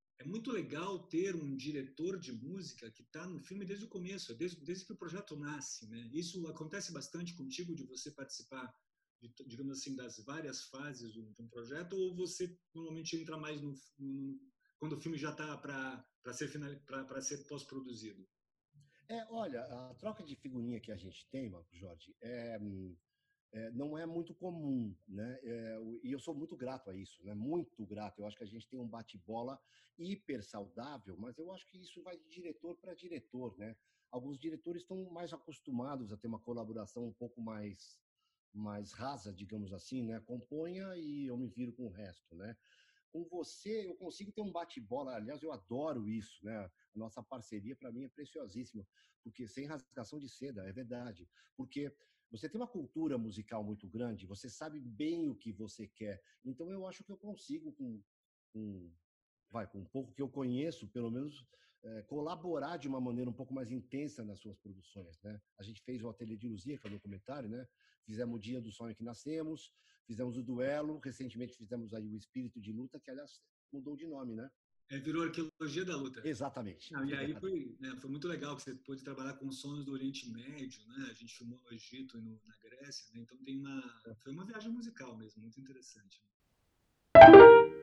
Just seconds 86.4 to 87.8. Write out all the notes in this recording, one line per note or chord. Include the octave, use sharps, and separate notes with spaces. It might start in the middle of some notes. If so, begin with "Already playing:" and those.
E5
G5
E4
G4
A#4